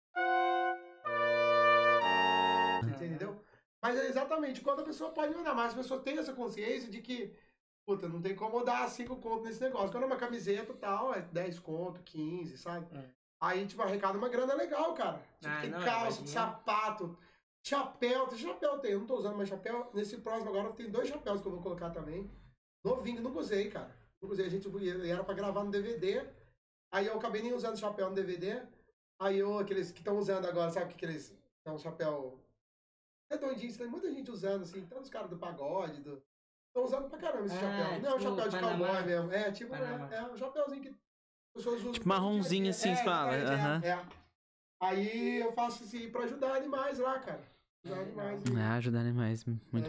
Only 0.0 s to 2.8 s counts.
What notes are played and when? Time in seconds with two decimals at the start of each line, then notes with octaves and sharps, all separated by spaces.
0.16 F4 C5 F#5
1.05 A#2 B4 D5
2.01 F#2 A3 G#5 A#5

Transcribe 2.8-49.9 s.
você entendeu? Mas é exatamente quando a pessoa pode mandar, mas as pessoas têm essa consciência de que, puta, não tem como dar 5 conto nesse negócio. Quando é uma camiseta e tal, é 10 conto, 15, sabe? É. Aí, tipo, arrecada uma grana legal, cara. Tipo, Ah, tem não, calça, imagina. sapato, chapéu, tem chapéu tem, eu não tô usando mais chapéu. Nesse próximo agora tem dois chapéus que eu vou colocar também. Novinho, nunca usei, cara. Nunca usei, a gente era pra gravar no DVD. Aí eu acabei nem usando chapéu no DVD. Aí eu, aqueles que estão usando agora, sabe que aqueles. É um chapéu redondinho, tem muita gente usando, assim, tanto os caras do pagode, do. Estão usando pra caramba esse Ah, chapéu. Não é um tipo chapéu de Panamá. cowboy mesmo. É, tipo, é, é um chapéuzinho que as pessoas usam. Tipo marronzinho assim, é, se fala, é, aham. é. Aí eu faço isso pra ajudar animais lá, cara. Ajudar É, animais. Ah, ajudar animais, muito